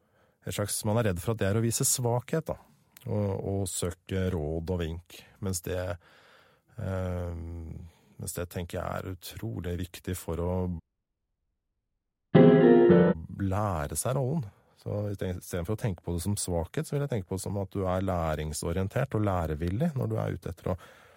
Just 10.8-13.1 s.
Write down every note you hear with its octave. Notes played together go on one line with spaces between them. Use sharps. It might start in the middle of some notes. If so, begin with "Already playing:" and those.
E3 B3 C4 G4 G#4 C5
F4 A#4
F2 G3 A4 B4 D5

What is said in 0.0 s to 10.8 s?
et, slags Man er redd for at det er å vise svakhet, da. Og, og søke råd og vink. Mens det eh, mens det tenker jeg er utrolig viktig for å